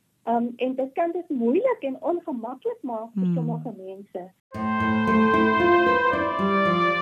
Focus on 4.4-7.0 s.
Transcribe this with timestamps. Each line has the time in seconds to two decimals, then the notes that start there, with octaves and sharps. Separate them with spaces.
4.54 A2 C5
4.80 A2
5.07 A3
5.34 E4
5.60 F4
5.86 B4
6.13 E4 D5
6.39 G3
6.65 F3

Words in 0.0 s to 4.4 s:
Um en dit kan dit moeilik en ongemaklik maak vir Mm. sommige mense.